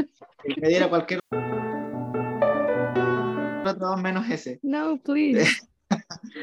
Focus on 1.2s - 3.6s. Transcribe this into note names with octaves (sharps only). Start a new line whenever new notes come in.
B2 A4
A3 A4
D4
B2
B2 A4
A3
D5
D4
B4
B2
B2 F#4
A3
D4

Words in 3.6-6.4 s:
otro don menos ese. No, please.